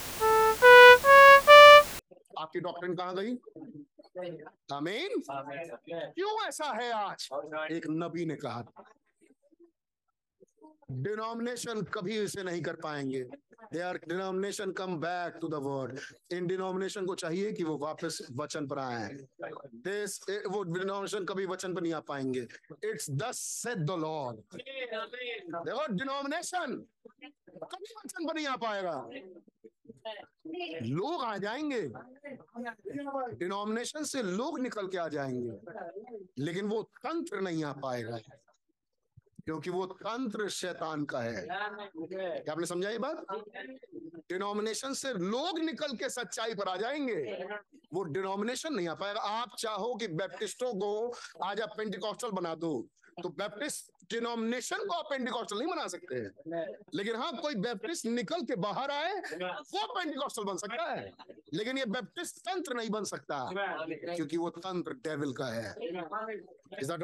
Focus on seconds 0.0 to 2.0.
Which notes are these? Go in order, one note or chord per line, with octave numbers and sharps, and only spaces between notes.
A4
B4
C#5
D5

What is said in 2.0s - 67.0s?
आपकी डॉक्टर कहाँ गई? आमीन। क्यों ऐसा है आज? एक नबी ने कहा डिनोमिनेशन कभी इसे नहीं कर पाएँगे। They are denomination come back to the word in denomination को चाहिए कि वो वापस वचन पर आए। दिस वो डिनोमिनेशन कभी वचन पर नहीं आ पाएँगे। It's thus said the Lord देखो डिनोमिनेशन कभी वचन पर नहीं आ पाएगा। लोग आ जाएँगे। डिनोमिनेशन से लोग निकल के आ जाएँगे। लेकिन वो तंत्र नहीं आ पाएगा। क्योंकि वो तंत्र शैतान का है। क्या आपने समझा ये बात? डिनोमिनेशन से लोग निकल के सच्चाई पर आ जाएँगे। वो डिनोमिनेशन नहीं आ पाएगा। आप चाहो कि बैप्टिस्टों को आज आप पेंटिकॉस्टल बना दो तो बैप्टिस्ट डिनोमिनेशन को आप पेंटिकॉस्टल नहीं बना सकते। लेकिन हाँ कोई बैप्टिस्ट निकल के बाहर आए, वो पेंटिकॉस्टल बन सकता है। लेकिन ये बैप्टिस्ट तंत्र नहीं बन सकता, क्योंकि वो तंत्र डेविल का है। इज़ दैट